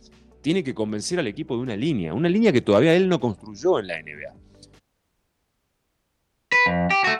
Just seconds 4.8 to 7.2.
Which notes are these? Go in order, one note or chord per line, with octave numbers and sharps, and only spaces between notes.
B4
F2
G4
A3 F#4